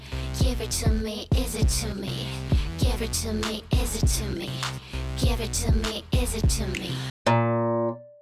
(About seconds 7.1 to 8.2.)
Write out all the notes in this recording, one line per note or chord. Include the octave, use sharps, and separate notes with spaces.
A#2